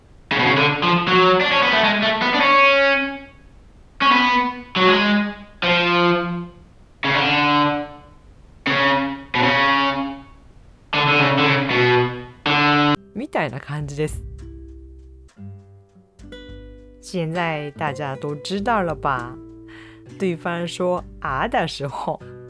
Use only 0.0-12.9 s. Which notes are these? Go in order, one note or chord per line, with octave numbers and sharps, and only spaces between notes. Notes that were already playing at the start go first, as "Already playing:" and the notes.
C#3
B2
C#3
D3
F3
F#3
D4
C#4
B3
A3
G#3
A3
B3
D4
C#4
C#4
B3
F#3
G#3
F3
C#3
D3
C#3
B2
C#3
D3
D3
C#3
D3
C#3
B2
D3